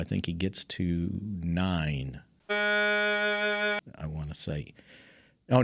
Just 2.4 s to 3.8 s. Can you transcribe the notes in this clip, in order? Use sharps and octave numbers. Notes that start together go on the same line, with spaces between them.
G#3